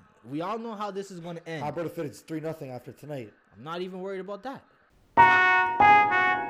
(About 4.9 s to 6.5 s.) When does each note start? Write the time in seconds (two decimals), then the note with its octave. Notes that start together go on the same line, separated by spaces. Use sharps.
5.17 F#4 A#5
5.80 G#4 G#5
6.11 F#4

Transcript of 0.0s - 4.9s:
we all know how this is going to end. How about if it's three nothing after tonight? I'm not even worried about that,